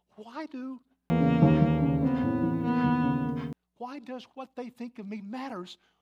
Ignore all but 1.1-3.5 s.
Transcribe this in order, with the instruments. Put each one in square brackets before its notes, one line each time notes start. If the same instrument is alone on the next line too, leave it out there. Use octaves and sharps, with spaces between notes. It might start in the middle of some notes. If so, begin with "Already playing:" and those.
Already playing: [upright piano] E2 B3 [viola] A#3
[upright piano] C#3
D#2
D#2
C#3
[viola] B3 [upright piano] C4
[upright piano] A2
E3
[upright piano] A#3 [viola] B3
[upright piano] D#2
C#3
A#3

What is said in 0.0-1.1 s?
Why do